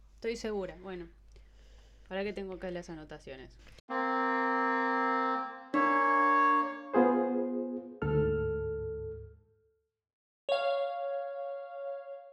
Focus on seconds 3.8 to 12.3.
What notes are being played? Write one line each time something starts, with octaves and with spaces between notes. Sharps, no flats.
A#3 C4
A#3 D4 C#5
B3 F4 G#4 C5
D2 G#2 A4 F6
C#5 F5